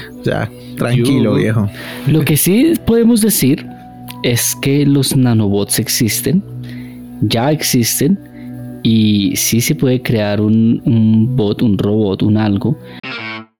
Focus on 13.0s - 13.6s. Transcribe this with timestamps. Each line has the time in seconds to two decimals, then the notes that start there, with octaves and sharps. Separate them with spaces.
13.05 C3
13.11 A#3
13.18 A2